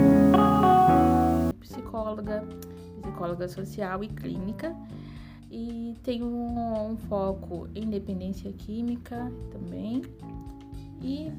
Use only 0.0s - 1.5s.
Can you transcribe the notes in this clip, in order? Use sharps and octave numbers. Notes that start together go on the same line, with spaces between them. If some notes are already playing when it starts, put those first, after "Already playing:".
Already playing: E2 C#3 G#3 C#4
F#4
G#4
F#4
E2 E3 C#4